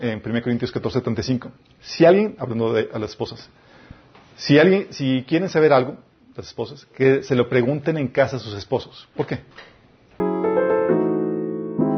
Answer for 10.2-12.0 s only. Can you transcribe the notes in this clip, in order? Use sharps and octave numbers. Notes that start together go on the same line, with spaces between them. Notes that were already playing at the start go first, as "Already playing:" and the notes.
Already playing: F#3 C#4 E4 G#4
A4
C5
A4
E3 A3 D#4 F#4
D#3 G#3 C4 E4